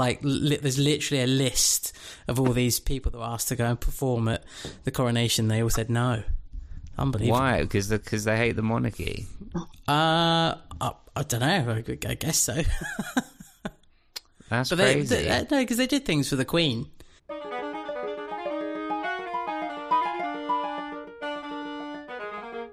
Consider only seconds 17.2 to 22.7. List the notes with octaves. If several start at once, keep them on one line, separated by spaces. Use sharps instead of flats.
D#4 D5
D4 G#4
B3
D4 G#4
D#4 G#5
D4 D5
B3
D4 G#4
D4 G#4
D#4 G#5
F4
D#4 D5
G#4
G#4
G#5
F#4 F5
A#4
F4
B5
D#4 G#5
F5
D4
A#4
D#4 B5
F4
G#5
F4
D4 F5
A#4
B5
G#5
D5
A#4
A#4
D4 F#5
D5
D4
A#4
A#4
F#5
D5
B3 A#4
G#3
A#4
G#3
A#3 F#5
A#3 G#4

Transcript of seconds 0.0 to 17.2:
like li- there's literally a list of all these people that were asked to go and perform at the coronation. They all said no. Unbelievable. why? Because because they hate the monarchy. Uh, I, I don't know. I, I guess so. That's but crazy. they- uh, no, because they did things for the Queen.